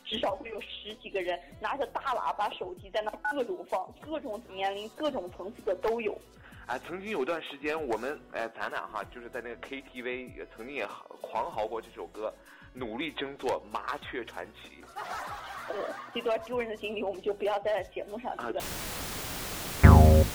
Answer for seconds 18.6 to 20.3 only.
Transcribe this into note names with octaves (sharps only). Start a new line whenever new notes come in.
G#1 D#2